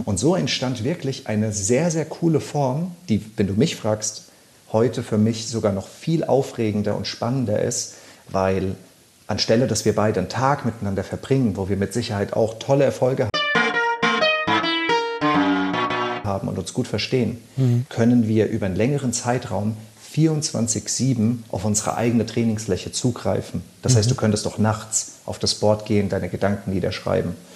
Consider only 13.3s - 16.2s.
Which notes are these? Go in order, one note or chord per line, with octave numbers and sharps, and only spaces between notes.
D5
A3
A#4
A3
D#5
G#2
E4
A#4
D3
F#2
A#2
A#2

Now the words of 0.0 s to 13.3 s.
Und so entstand wirklich eine sehr, sehr coole Form, die, wenn du mich fragst, heute für mich sogar noch viel aufregender und spannender ist, weil anstelle, dass wir beide einen Tag miteinander verbringen, wo wir mit Sicherheit auch tolle Erfolge